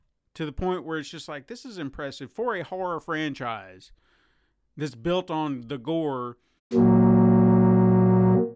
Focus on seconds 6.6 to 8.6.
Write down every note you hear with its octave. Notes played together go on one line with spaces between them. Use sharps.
A#2 F#3 A#3